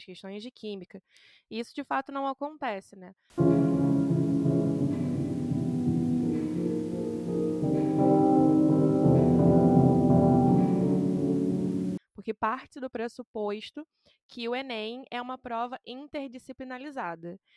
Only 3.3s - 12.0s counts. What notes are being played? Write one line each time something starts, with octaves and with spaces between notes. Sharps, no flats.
C#3 E3 G#3 C#4 F4
C#3 E3 G#3 C#4 F4
C#3 E3 G#3 C#4 F4
C#3 E3 G#3 C#4 F4
G2 E3 G3 B3 E4
G2 E3 G3 B3 E4
G2 E3 G3 B3 E4
G2 E3 G3 B3 E4
F3 A#3 D#4 G#4
F3 A#3 D#4 G#4
F3 A#3 D#4 G#4
F3 A#3 D#4 G#4
D#3 G3 C4
D#3 G3 C4
D#3 G3 C4
D#3 G3 C4
F2 C3 E3 G3 B3
F2 C3 E3 G3 B3
F2 C3 E3 G3 B3
F2 C3 E3 G3 B3
D3 F#3 A3 C#4
D3 F#3 A3 C#4
D3 F#3 A3 C#4
D3 F#3 A3 C#4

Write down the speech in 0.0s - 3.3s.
questões de química. E isso de fato não acontece, né?